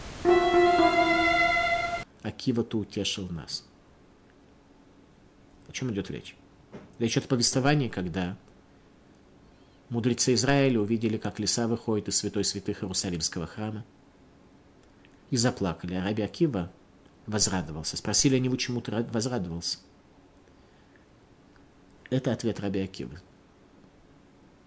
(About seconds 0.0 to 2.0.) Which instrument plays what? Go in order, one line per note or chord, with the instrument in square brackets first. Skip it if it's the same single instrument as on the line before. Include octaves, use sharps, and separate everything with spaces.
[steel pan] F4
[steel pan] F#4 [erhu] E5
[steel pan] F4
[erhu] F5
[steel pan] E4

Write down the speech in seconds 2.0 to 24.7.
Акива, ты утешил нас. О чем идет речь? Речь идет о повествовании, когда мудрецы Израиля увидели, как леса выходит из святой святых Иерусалимского храма и заплакали. А Раби Акива возрадовался. Спросили они, почему ты возрадовался? Это ответ Раби Акивы.